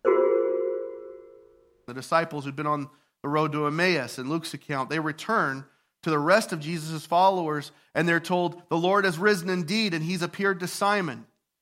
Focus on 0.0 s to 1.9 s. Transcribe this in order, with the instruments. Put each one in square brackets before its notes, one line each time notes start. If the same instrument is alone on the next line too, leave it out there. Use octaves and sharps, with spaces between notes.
[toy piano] F4 F#4 G#4 A#4 C5